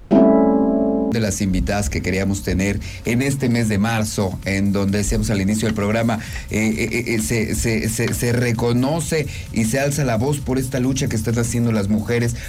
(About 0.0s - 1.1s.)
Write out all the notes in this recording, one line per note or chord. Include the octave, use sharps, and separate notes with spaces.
G3 A3 C4 C#4 E4